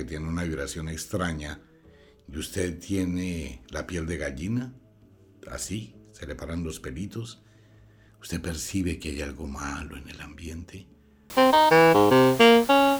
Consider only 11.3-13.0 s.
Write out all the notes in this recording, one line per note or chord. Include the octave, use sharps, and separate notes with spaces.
C4
D#4
E3
G#2
C3
A#3
C#4